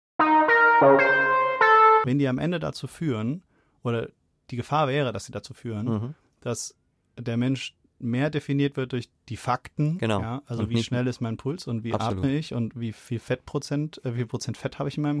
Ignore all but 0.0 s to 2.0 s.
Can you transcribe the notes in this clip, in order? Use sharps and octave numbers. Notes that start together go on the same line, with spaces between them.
D#4
A#4
C#3
C5
A4